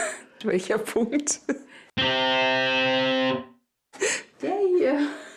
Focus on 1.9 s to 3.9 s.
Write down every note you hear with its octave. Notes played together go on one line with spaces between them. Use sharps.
C4 G4